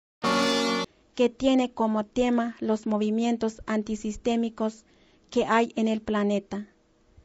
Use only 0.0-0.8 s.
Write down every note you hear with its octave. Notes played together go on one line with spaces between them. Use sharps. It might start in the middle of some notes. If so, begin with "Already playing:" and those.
F#3 A#3 C#4 D4 C#6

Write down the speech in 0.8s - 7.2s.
que tiene como tema los movimientos antisistémicos que hay en el planeta.